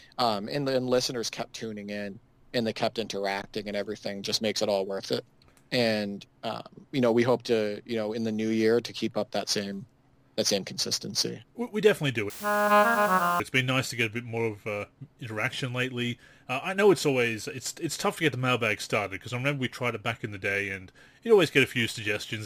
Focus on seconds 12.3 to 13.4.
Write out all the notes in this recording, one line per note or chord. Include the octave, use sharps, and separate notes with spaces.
G#3
G#3
A#3
G#3
F#3
F3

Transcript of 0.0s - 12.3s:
um, and, and listeners kept tuning in and they kept interacting and everything just makes it all worth it. And um, you know, we hope to you know in the new year to keep up that same that same consistency. We, definitely do.